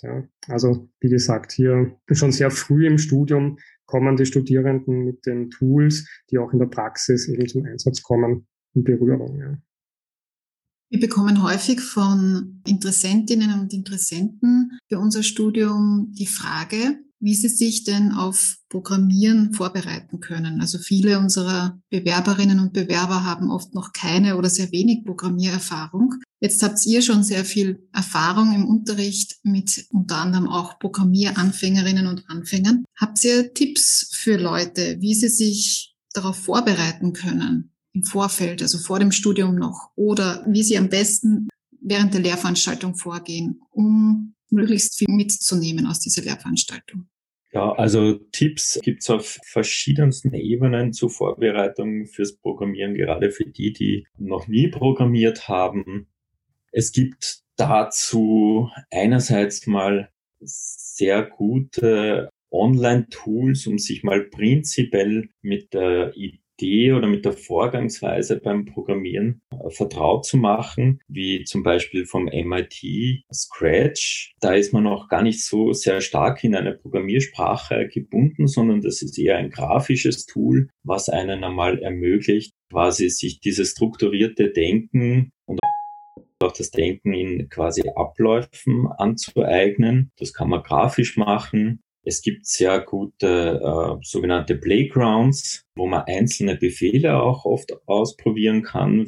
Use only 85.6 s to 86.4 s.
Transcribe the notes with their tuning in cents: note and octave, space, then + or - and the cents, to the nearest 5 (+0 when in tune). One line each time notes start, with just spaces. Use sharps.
G#5 -5